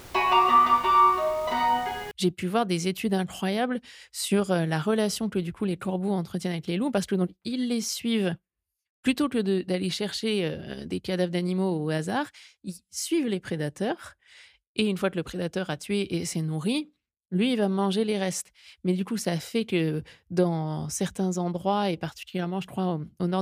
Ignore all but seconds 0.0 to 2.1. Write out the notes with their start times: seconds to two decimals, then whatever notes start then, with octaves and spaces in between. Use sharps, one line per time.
0.14 F#4 G#5 B5
0.31 A#5 D6
0.48 B3 A#5 D6
0.66 A#5 D6
0.83 F#4 A#5 D6
1.18 D#4
1.47 B5
1.51 B3 F#5 A#5
1.86 G#4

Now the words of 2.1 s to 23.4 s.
pu voir des études incroyables sur euh, la relation que, du coup, les corbeaux entretiennent avec les loups, parce que donc, ils les suivent plutôt que d'aller chercher euh, des cadavres d'animaux au hasard, ils suivent les prédateurs. Et une fois que le prédateur a tué et s'est nourri, lui, il va manger les restes. Mais du coup, ça fait que dans certains endroits, et particulièrement, je crois, au, nord